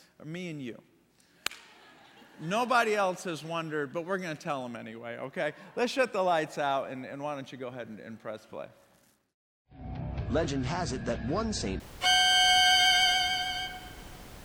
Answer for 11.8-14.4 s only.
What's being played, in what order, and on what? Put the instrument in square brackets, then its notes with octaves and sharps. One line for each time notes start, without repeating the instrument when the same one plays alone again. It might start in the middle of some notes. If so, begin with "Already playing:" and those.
[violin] F#5 G6